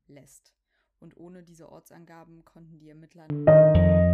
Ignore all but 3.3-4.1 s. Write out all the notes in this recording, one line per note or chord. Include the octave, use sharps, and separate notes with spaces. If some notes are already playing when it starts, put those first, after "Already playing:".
Already playing: D3
D#3 D#5
F2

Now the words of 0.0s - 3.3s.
lässt. Und ohne diese Ortsangaben konnten die Ermittler